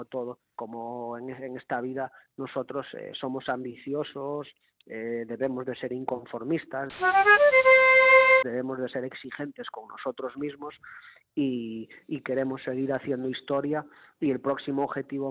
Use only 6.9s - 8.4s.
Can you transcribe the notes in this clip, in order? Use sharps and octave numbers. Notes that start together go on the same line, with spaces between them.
F#4
G4
G#4
D5
C5
C5